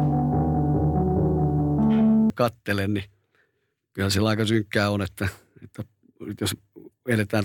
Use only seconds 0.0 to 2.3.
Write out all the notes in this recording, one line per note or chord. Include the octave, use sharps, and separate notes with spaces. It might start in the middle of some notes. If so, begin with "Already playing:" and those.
Already playing: D#2 D3 B3
B3
D#2
D3
D#2
F#3
D#2
D3
D3
A3
A3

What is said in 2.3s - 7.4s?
kattelen, niin kyllä sillä aika synkkää on, että, että jos edetään